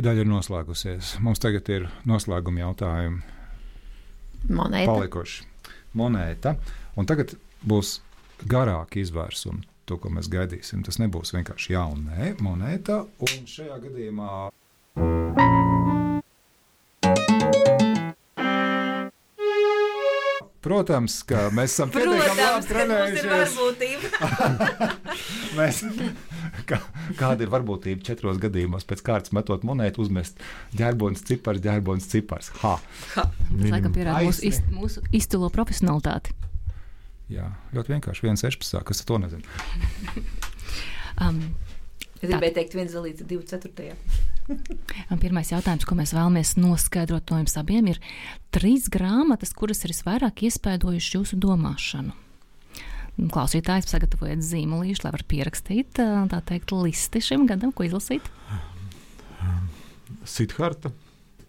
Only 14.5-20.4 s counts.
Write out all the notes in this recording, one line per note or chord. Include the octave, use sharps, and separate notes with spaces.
E2
A#1 F2 C#4 A#5 B5
D4
F#2
D#5
A3
D#2
C#5
C3
A3
E3
G3 C4
G#4
C#5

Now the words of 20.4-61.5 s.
protams, ka mēs esam pietiekami labi trenējušies. Mēs, kā, kāda ir varbūtība četros gadījumos pēc kārtas metot monētu, uzmest ģērbons cipars, ģērbons cipars? Ha! Tas laikam pierāda mūsu, ist, mūsu izcilo profesionalitāti. Jā, ļoti vienkārši. viens 16. kas to nezina. Um, Es gribēju teikt, viens ceturtajā. Un Pirmais jautājums, ko mēs vēlamies noskaidrot no jums abiem, ir trīs grāmatas, kuras ir visvairāk iespaidojušas jūsu domāšanu. Un Klausītājs sagatavojiet zīmolīšu, lai varētu pierakstīt tā teikt, listi šim gadam, ko izlasīt. Sitharta,